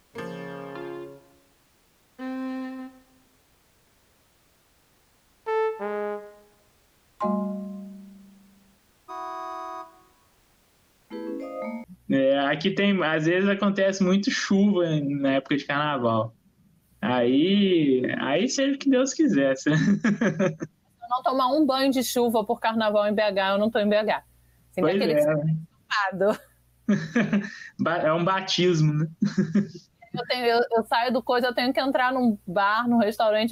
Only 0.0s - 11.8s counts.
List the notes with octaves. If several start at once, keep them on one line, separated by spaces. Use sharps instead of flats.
C#3 F3 A#3
F4
C4
A4
G#3
G3 A3 F#4 D#5 G#5 C6
E4 F#4 D#6
A3 B3 E4 G4 G#4 B4
C#4
C5 D5 D#5 F5 D#6
A3 A#3